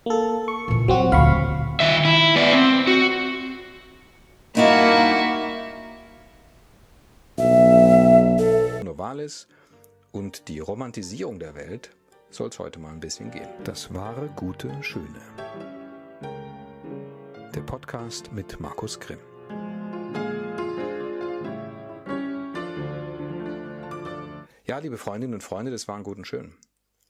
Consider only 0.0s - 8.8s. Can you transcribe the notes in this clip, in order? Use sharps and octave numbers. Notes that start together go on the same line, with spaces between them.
A#3 A4
C#6
A#2 E3
F#3 G3 C4 F#4
D2 A#2 F5 B5 C#6
D#3 E5
E4
B3 D5
C4
F#4
G2 A#3 D#4 E4 F#4 A5
B1 E5
A4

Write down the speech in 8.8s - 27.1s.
Novalis und die Romantisierung der Welt soll es heute mal ein bisschen gehen. Das wahre, gute, schöne. Der Podcast mit Markus Grimm. Ja, liebe Freundinnen und Freunde, das war gut und schön.